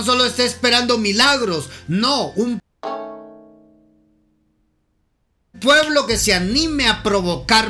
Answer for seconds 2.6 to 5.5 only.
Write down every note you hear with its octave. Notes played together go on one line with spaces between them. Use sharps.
D#3 A3 C#4